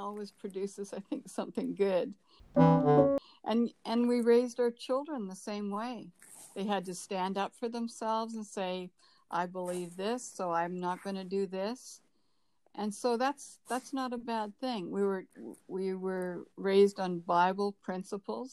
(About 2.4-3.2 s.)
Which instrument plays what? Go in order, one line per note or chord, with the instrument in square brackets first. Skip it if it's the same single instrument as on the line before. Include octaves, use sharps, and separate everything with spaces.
[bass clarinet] E3 [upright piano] C4 D4
[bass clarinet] D3
[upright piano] C#4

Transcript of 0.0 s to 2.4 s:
always produces i think something good